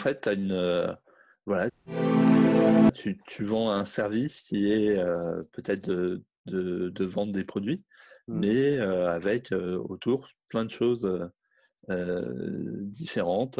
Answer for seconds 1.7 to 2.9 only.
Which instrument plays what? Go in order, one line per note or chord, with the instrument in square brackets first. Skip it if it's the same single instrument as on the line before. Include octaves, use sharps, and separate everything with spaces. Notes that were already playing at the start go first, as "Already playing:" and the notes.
[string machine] C3 E3 A3 G4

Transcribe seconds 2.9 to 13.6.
tu, tu, vends un service qui est euh, peut-être de, de, vendre des produits, mmh. mais euh, avec autour plein de choses différentes.